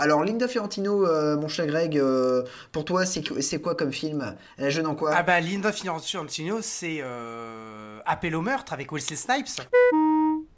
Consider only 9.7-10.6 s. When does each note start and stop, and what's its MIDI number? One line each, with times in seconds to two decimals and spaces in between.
9.73 9.87 71
9.92 10.38 63